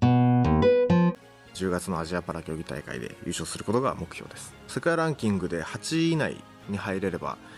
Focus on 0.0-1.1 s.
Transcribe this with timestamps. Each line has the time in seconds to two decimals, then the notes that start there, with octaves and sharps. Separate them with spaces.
0.02 B2
0.44 D#2
0.62 B4
0.90 F3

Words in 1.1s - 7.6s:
？10月のアジアパラ競技大会で優勝することが目標です。世界ランキングで8位以内に入れれば